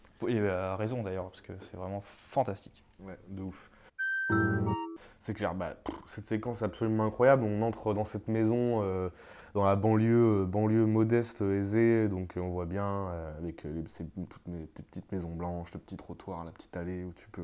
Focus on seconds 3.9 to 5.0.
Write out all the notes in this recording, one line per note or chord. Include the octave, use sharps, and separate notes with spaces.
G6
F#2 A2 G3 E4 E6
G#4 A#5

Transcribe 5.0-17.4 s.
C'est clair, bah, pff, cette séquence est absolument incroyable. On entre dans cette maison, euh, dans la banlieue, euh, banlieue modeste, euh, aisée. Donc euh, on voit bien avec toutes mes, tes petites maisons blanches, le petit trottoir, la petite allée où tu peux